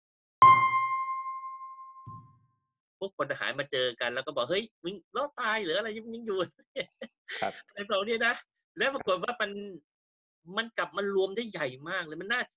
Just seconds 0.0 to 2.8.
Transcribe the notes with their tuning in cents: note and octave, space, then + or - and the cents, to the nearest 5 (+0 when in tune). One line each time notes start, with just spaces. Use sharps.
C6 +10